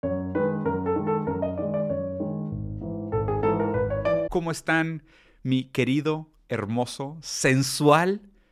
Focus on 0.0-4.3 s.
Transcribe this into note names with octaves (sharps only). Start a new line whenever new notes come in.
F#2 C#5
D#3 G#3 B4
F#2 A#4
A4
D#3 G#3
A4
F#2 A#4
D#5
D#3 G#3 D5
D5
F#2 C#5
D#3 G#3
G#1
G#2 E3
G#1 A4
G#4
G#2 E3 A4
A#4
G#1 B4
C#5
E3 D5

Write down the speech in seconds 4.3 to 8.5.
¿Cómo están, mi querido, hermoso, sensual